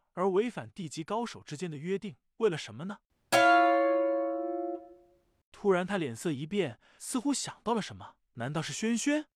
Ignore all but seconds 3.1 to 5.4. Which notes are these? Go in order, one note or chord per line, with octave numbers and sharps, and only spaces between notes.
E4 F4 C#5 F5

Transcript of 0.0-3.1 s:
而违反地级高手之间的约定，为了什么呢？